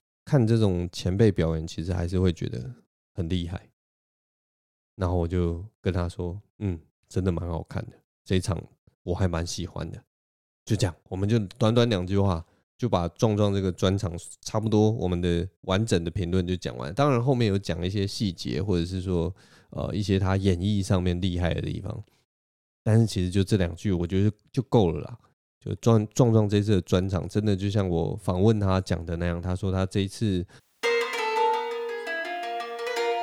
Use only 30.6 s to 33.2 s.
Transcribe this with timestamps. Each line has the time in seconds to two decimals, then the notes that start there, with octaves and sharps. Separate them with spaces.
30.83 B3 A#4 C5
31.01 B3
31.13 A#4
31.18 B3 A4
31.36 B3 A#4
31.53 B3
31.71 B3
31.89 G#4
32.07 E4
32.25 F4
32.43 A#3
32.60 A#3
32.79 A#3
32.87 B4
32.96 F4 A#4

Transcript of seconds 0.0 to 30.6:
看这种前辈表演，其实还是会觉得很厉害。”然后我就跟他说：“嗯，真的蛮好看的，这一场我还蛮喜欢的。”就这样，我们就短短两句话就把壮壮这个专场差不多我们的完整的评论就讲完。当然后面有讲一些细节，或者是说呃一些他演绎上面厉害的地方，但是其实就这两句，我觉得就够了啦。就壮壮壮这次的专场，真的就像我访问他讲的那样，他说他这一次